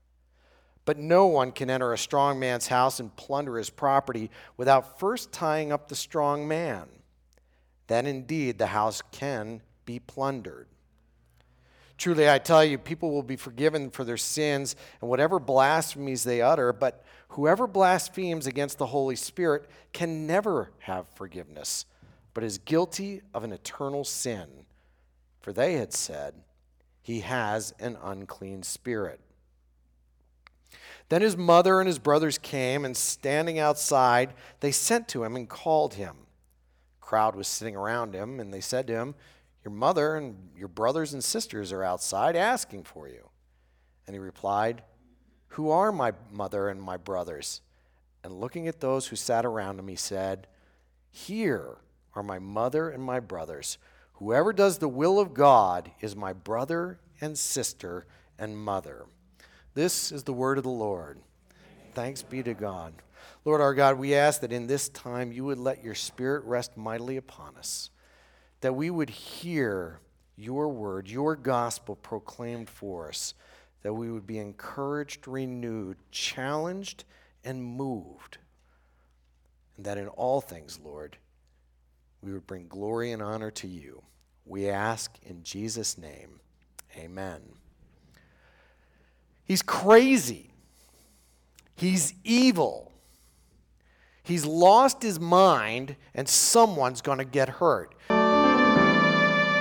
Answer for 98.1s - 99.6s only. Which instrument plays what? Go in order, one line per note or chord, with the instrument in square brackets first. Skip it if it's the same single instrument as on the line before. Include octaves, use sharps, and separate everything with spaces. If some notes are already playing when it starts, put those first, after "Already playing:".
Already playing: [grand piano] F#3 A3 [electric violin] D5
[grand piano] D4
C4
B3
A3
E3 G3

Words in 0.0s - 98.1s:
But no one can enter a strong man's house and plunder his property without first tying up the strong man. Then indeed the house can be plundered. Truly, I tell you, people will be forgiven for their sins and whatever blasphemies they utter, but whoever blasphemes against the Holy Spirit can never have forgiveness, but is guilty of an eternal sin. For they had said, he has an unclean spirit. Then his mother and his brothers came, and standing outside, they sent to him and called him. A crowd was sitting around him, and they said to him, Your mother and your brothers and sisters are outside asking for you. And he replied, Who are my mother and my brothers? And looking at those who sat around him, he said, Here are my mother and my brothers. Whoever does the will of God is my brother and sister and mother. This is the word of the Lord. Thanks be to God. Lord our God, we ask that in this time you would let your spirit rest mightily upon us, that we would hear your word, your gospel proclaimed for us, that we would be encouraged, renewed, challenged, and moved, and that in all things, Lord, we would bring glory and honor to you. We ask in Jesus' name. Amen. He's crazy. He's evil. He's lost his mind, and someone's going to get hurt.